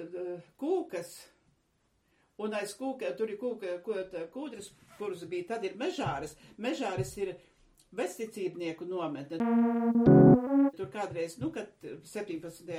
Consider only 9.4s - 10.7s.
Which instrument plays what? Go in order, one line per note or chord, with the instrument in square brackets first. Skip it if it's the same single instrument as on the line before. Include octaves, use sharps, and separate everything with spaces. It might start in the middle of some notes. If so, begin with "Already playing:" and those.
Already playing: [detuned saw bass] A#3
A#3
[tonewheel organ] C#3 E3 G#3 C#4 F#4 [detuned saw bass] B3
[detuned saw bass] B3
C#4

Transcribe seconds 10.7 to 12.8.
Tur kādreiz, nu, kad 17.